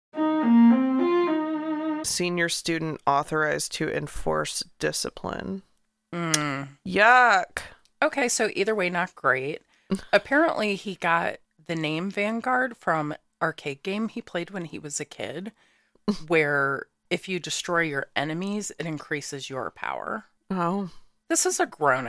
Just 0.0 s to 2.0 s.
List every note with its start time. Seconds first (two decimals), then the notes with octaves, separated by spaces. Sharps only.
0.15 D#4
0.42 A#3
0.70 C4
0.99 F4
1.27 D#4